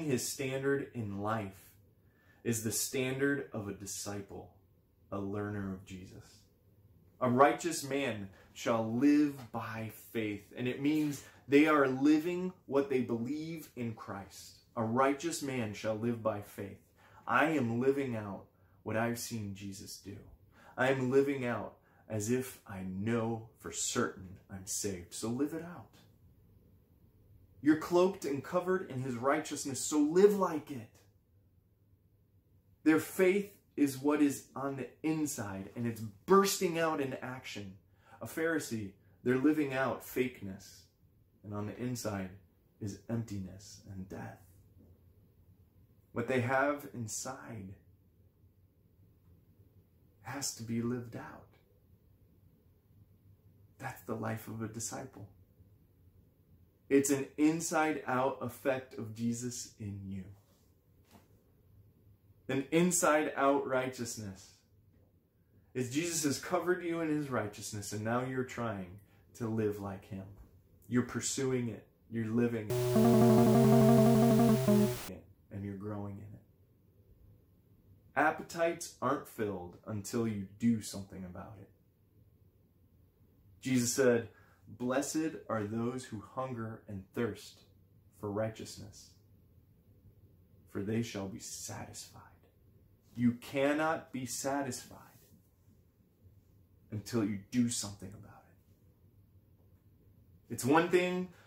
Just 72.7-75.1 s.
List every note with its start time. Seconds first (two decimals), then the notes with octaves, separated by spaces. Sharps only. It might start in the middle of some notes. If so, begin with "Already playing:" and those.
Already playing: B2
72.96 A3
73.05 A#3
73.13 A3
73.21 A#3
73.30 A3
73.38 A#3
73.45 B2 A3
73.53 C3 A#3
73.64 A3
73.72 A#3
73.81 A3
73.89 A#3
73.98 A3
74.06 A#3
74.15 A3
74.22 A#3
74.31 A3
74.39 A#3
74.49 A3
74.67 B2 G#3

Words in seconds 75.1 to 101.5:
it, and you're growing in it. Appetites aren't filled until you do something about it. Jesus said, Blessed are those who hunger and thirst for righteousness, for they shall be satisfied. You cannot be satisfied until you do something about it. It's one thing